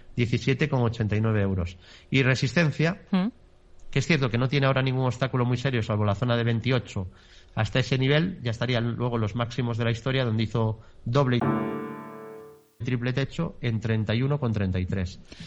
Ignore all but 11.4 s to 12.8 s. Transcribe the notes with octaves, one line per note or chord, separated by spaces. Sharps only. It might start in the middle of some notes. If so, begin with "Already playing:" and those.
A2 D3 G3 A#3 E4 A4